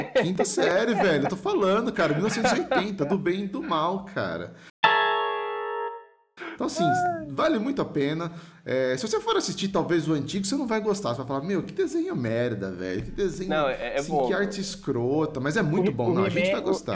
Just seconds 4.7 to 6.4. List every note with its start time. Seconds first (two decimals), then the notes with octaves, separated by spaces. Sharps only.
4.84 G#4 A#4 C#5 E5 A5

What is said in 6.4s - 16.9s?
Então, assim, vale muito a pena. É, se você for assistir, talvez, o antigo, você não vai gostar. Você vai falar, meu, que desenho merda, velho. Que desenho. Não, é- é assim, bom. Que arte escrota. Mas é muito O- bom, o não. A gente vai gostar.